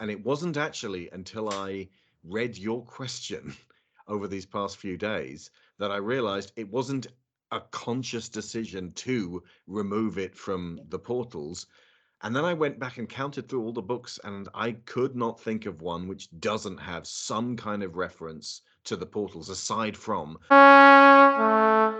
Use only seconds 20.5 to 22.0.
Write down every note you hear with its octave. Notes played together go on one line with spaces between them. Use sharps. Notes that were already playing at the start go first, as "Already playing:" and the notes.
Already playing: C#4
A3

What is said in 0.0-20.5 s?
And it wasn't actually until i read your question over these past few days that i realized it wasn't a conscious decision to remove it from the portals and then i went back and counted through all the books and i could not think of one which doesn't have some kind of reference to the portals aside from